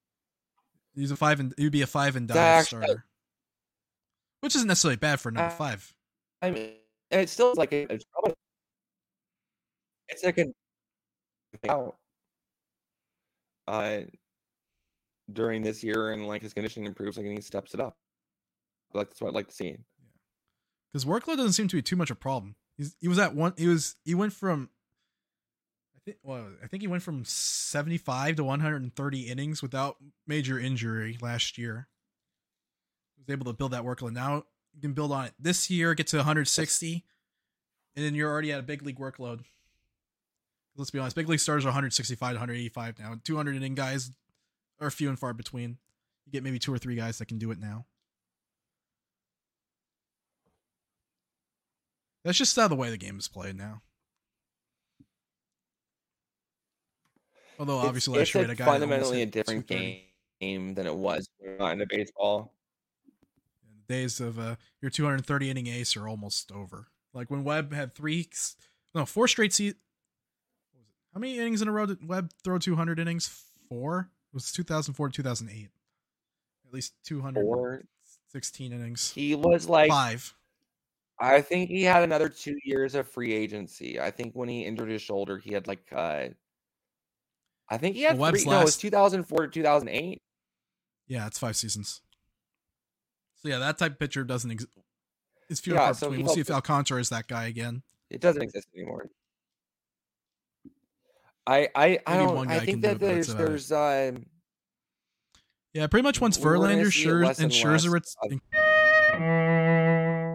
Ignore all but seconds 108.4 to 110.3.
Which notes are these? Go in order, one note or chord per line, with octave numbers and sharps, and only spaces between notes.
D#5
E3